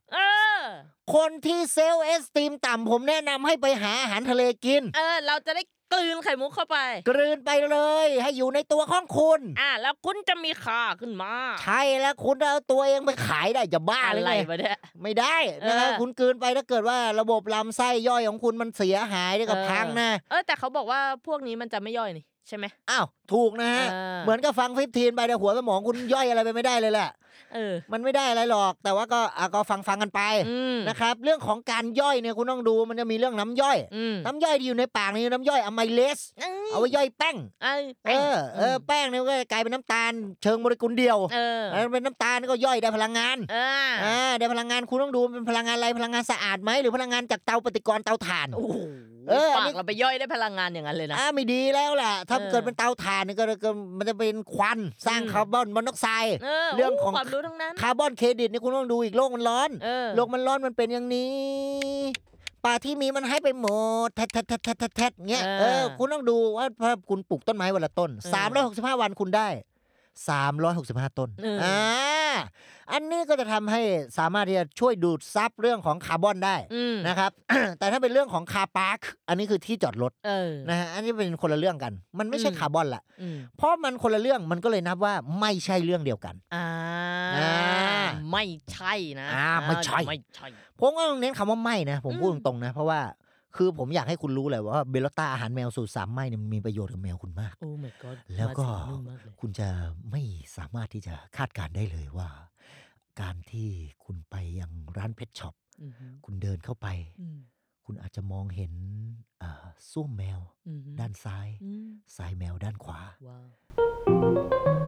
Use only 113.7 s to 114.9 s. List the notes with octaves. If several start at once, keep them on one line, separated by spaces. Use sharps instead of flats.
A#4
A#2 F3 C4 F4 G4
A#4
C#5
C5
D#3 C#5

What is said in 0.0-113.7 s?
เออคนที่เซลล์เอสตีมต่ำผมแนะนำให้ไปหาอาหารทะเลกิน เออ เราจะได้กลืนไข่มุกเข้าไป กลืนไปเลย ให้อยู่ในตัวของคุณ อะแล้วคุณจะมีค่าขึ้นมาใช่แล้วคุณเอาตัวเองไปขายได้จะบ้าอะหรือไรไงวะเนี่ยไม่ได้นะครับเออคุณกลืนไปถ้าเกิดว่าระบบลำไส้ย่อยของคุณมันเสียหายนี่ก็เออพังนะเออแต่เขาบอกว่าพวกนี้มันจะไม่ย่อยนี่ ใช่ไหมอ้าวถูกนะฮะเออเหมือนกับฟังฟิฟทีนไปแต่หัวสมองคุณย่อยอะไรไปไม่ได้เลยแหละเออมันไม่ได้อะไรหรอก แต่ว่าก็อะก็ฟังฟังกันไปอืมนะครับ เรื่องของการย่อยเนี่ยคุณต้องดูมันจะมีเรื่องน้ำย่อยอืมน้ำย่อยที่อยู่ในปากนี่น้ำย่อยอะไมเลสเอาไว้ย่อยแป้งเออเออเออแป้งเนี่ยก็กลายเป็นน้ำตาล เชิงโมเลกุลเดียวเออแล้วเป็นน้ำตาลก็ย่อยได้พลังงานเอออ่าได้พลังงานคุณต้องดูมันเป็นพลังงานอะไรพลังงานสะอาดไหมหรือพลังงานจากเตาปฏิกรณ์เตาถ่านโอ้โหเอออันปานี้กเราไปย่อยได้พลังงานอย่างนั้นเลยนะอ่าไม่ดีแล้วล่ะถ้าเออเกิดเป็นเตาถ่านนี่ก็ก็มันจะเป็นควันสร้างอืมคาร์บอนมอนอกไซด์เออเรื่องของความรู้ทั้งนั้นคาร์บอนเครดิตนี่คุณต้องดูอีกโลกมันร้อนเออโลกมันร้อนมันเป็นอย่างนี้ป่าที่มีมันให้ไปหมดแทดแทดแทดแทดแทดแทดเงี้ยเออเออคุณต้องดูว่าถ้าคุณปลูกต้นไม้วันละต้นเออสามร้อยหกสิบห้าวันคุณได้สามร้อยหกสิบห้าต้นเอออ่อ่าอันนี้ก็จะทำให้สามารถที่จะช่วยดูดซับเรื่องของคาร์บอนได้อืมนะครับ แต่ถ้าเป็นเรื่องของ car park อันนี้คือที่จอดรถเออนะฮะอันนี้เป็นคนละเรื่องกัน มันไม่ใช่อืมคาร์บอนละอืมเพราะมันคนละเรื่องมันก็เลยนับว่าไม่ใช่เรื่องเดียวกันอ่า อ่าไม่ใช่นะอ่าไม่ใช่ไม่ใช่ผมก็ต้องเน้นคำว่าไม่นะ ผมพูดอืมตรงๆนะ เพราะว่า คือผมอยากให้คุณรู้เลยว่าเบลต้าอาหารแมวสูตรสามไม่เนี่ยมันมีประโยชน์กับแมวคุณมาก โอ้ my god แล้วก็มาเสียงนุ่มมากเลยคุณจะ ไม่สามารถที่จะคาดการณ์ได้เลยว่าการที่คุณไปยังร้านเพชช็อปอือหือคุณเดินเข้าไปอืมคุณอาจจะมองเห็นอ่าส้วมแมวอือหือด้านซ้ายอืมทรายแมวด้านขวาว้าว